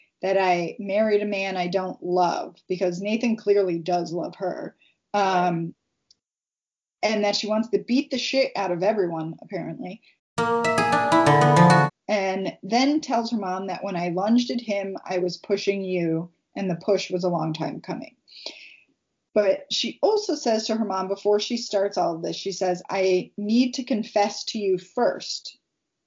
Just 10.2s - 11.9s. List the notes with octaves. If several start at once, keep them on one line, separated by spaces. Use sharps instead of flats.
A#3
E5
G#4
D4
E4
D3
B3
F3
F#4